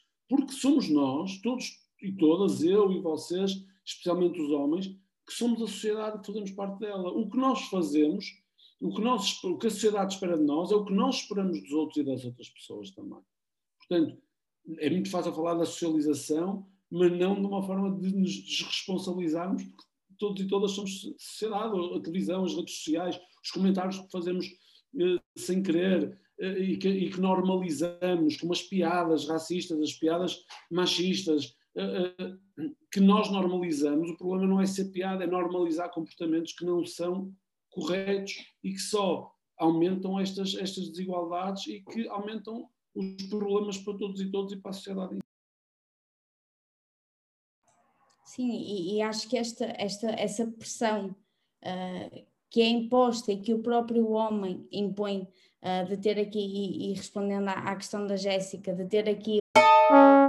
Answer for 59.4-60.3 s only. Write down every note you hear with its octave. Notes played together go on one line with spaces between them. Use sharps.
A4 D#5
C#4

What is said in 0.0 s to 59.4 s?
porque somos nós, todos e todas, eu e vocês, especialmente os homens, que somos a sociedade que fazemos parte dela. O que nós fazemos o que, nós, o que a sociedade espera de nós é o que nós esperamos dos outros e das outras pessoas também. Portanto, é muito fácil falar da socialização, mas não de uma forma de nos desresponsabilizarmos, porque todos e todas somos sociedade, a televisão, as redes sociais, os comentários que fazemos eh, sem querer eh, e, que, e, que, normalizamos, como as piadas racistas, as piadas machistas, eh, eh que nós normalizamos. O problema não é ser piada, é normalizar comportamentos que não são corretos e que só aumentam estas, estas desigualdades e que aumentam os problemas para todos e todos e para a sociedade. Sim, e, e acho que esta, esta, essa pressão uh, que é imposta e que o próprio homem impõe uh, de ter aqui, e, e respondendo à, à, questão da Jéssica, de ter aqui